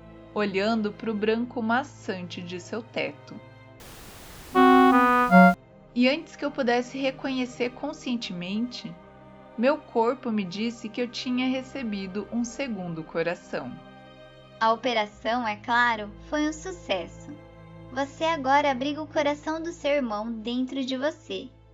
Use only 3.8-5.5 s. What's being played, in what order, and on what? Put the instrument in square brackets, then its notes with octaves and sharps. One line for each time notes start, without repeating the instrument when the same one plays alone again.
[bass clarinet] C4 [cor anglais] F#4
[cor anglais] B3
[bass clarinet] F#3 [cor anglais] F5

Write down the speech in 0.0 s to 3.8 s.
olhando para o branco maçante de seu teto.